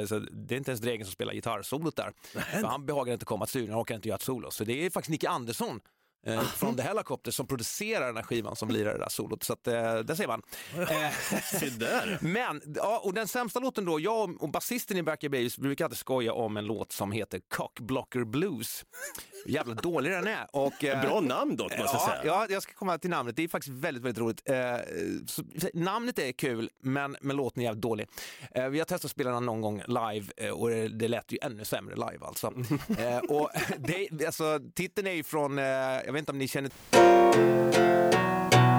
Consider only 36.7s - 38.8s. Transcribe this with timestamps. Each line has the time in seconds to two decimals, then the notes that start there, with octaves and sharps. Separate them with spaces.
36.93 G3 C4 F4 A#4 C#5
37.32 D2 C3 F3 A3
37.72 D2 C3 F3 A3
38.12 E2 B2 F#3
38.52 E2 B2 F#3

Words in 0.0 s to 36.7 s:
Alltså, det är inte ens Dregen som spelar gitarrsolot där. Han behagar inte komma till studion, han orkar inte göra ett solo. Så det är faktiskt Nicky Andersson eh, från The Helicopter som producerar den här skivan som lirar det där solot. Så att, eh, där ser man. Eh, Se där. men, ja, och den sämsta låten då, jag och basisten i Back Babies brukar alltid skoja om en låt som heter Cockblocker Blues. Jävla dålig den är. Och, eh, Bra namn dock måste jag Ja, säga. ja, jag ska komma till namnet. Det är faktiskt väldigt, väldigt roligt. Eh, så, namnet är kul, men, men låten är jävligt dålig. Eh, vi har testat att spela den någon gång live eh, och det, det lät ju ännu sämre live alltså. eh, och det, alltså titeln är ju från, eh, jag vet inte om ni känner